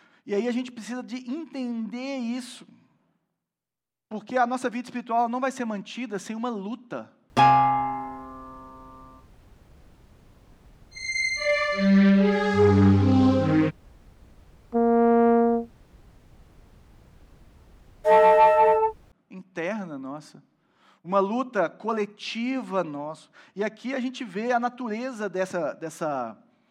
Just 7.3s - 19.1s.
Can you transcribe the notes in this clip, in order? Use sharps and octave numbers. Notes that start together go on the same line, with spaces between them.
C3 F5 G#5
C7
D5
G3
G#4
G2
C4
D#3
A#3
A4 D#5 A5